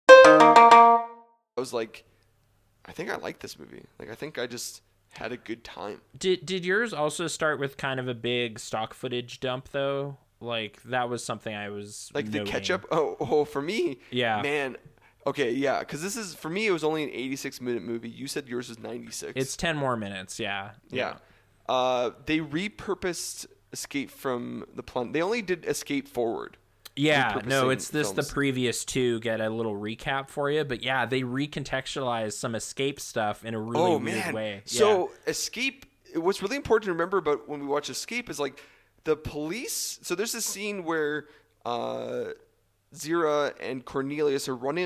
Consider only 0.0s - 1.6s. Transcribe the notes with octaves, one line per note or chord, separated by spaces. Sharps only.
C5
D#3
A#3
A#3
A#3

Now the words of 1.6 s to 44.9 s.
was like, I think I like this movie. Like I think I just had a good time. Did did yours also start with kind of a big stock footage dump though? Like that was something I was Like the noting. catch up. Oh, oh, for me, Yeah. man. Okay, yeah, because this is for me. It was only an 86 minute movie. You said yours was 96. It's ten more minutes. Yeah, Yeah. Uh, they repurposed Escape from the Planet. They only did Escape Forward. Yeah, no, it's this. films. The previous two get a little recap for you, but yeah, they recontextualize some escape stuff in a really oh weird man. way. So Escape. What's really important to remember about when we watch Escape is like the police. So there's this scene where uh, Zira and Cornelius are running